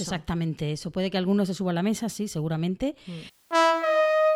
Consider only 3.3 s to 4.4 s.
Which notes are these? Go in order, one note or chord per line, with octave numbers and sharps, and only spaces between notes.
E4
D#5